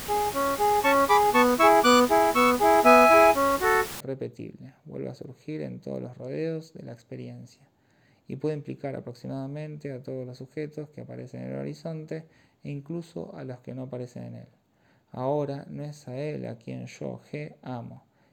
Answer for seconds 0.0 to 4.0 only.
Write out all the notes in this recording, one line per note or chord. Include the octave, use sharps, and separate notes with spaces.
G#4
C#4
G#4
C#4 A5 C#6
G#4 B5 D6
B3 A5 C#6
E4 G#4 C#6 E6
B3 D6 F#6
E4 G#4
B3 C#6 E6
E4 G#4
B3 E5 G#5
E4 G#4
C#4
F#4 A4